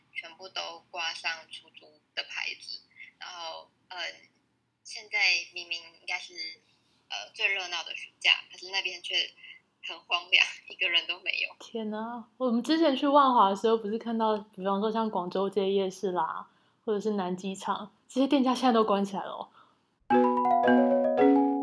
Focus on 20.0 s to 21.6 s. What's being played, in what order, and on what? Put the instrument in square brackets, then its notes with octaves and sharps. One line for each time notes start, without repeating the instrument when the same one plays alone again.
[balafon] B3 F#4 B4 [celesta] G#5
[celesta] B5
B5
F#5
F5
[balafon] B3 F#4 B4 [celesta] D#5
[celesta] C#5
C#5
D#5
[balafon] C#4 G#4 B4 [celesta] F#5
[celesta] G#5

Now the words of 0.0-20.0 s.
全部都挂上出租的牌子，然后呃，现在明明应该是呃最热闹的暑假，可是那边却很荒凉，一个人都没有。天哪！我们之前去万华的时候，不是看到，比方说像广州街夜市啦，或者是南机场这些店家，现在都关起来了。